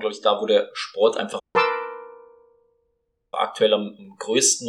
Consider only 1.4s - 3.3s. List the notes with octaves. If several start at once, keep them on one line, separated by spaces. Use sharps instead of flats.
A#4 B4 A5 C6 D6 E6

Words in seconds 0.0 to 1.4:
glaube ich, da wo der Sport einfach